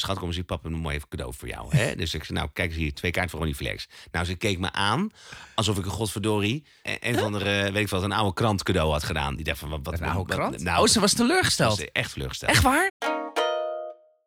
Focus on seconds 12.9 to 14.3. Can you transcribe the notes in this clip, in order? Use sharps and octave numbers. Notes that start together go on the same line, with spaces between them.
A#3 C#4 D#4
F4 A#4 B4 D#5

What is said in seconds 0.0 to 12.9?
schat, kom eens hier, papa, een mooi even cadeau voor jou. Hè? Dus ik zei, nou, kijk eens hier, twee kaarten voor Ronnie Flex. Nou, ze keek me aan alsof ik een godverdorie... een van de, weet ik wat, een oude krant cadeau had gedaan. Die dacht van, wat... wat Een oude krant? nou, oh, ze was teleurgesteld. was echt teleurgesteld. Echt waar?